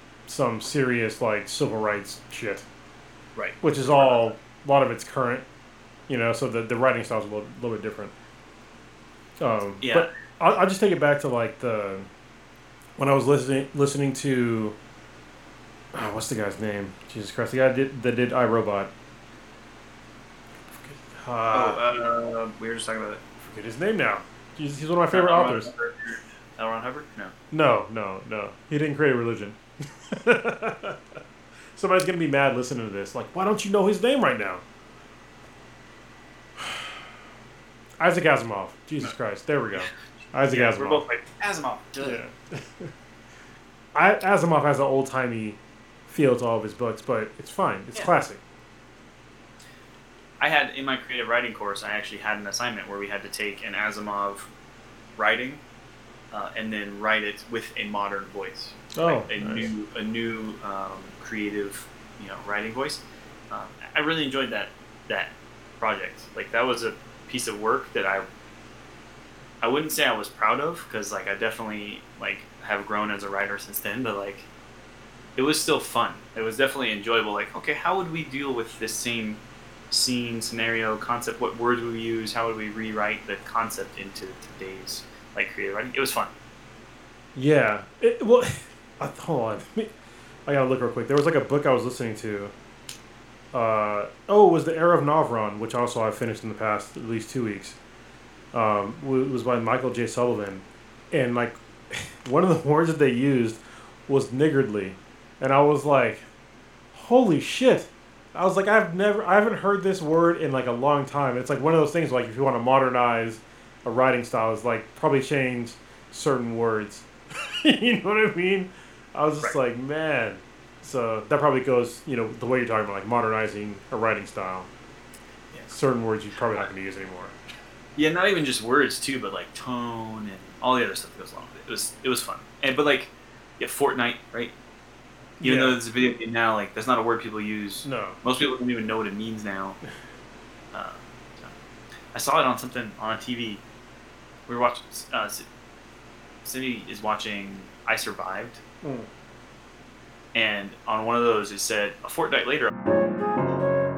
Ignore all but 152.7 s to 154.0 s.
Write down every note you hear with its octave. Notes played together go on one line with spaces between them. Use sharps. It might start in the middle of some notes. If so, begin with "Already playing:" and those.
Already playing: C2 A#2 F3
C2 A#2 F3 G#3 D#4 C#5
G#4
F#1 F#2 C#3 F3 C4
C#5